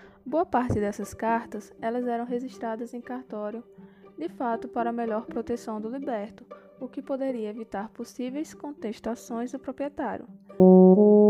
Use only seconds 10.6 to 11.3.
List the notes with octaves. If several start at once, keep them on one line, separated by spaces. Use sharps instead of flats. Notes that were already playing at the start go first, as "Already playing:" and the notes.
Already playing: F#3
G#3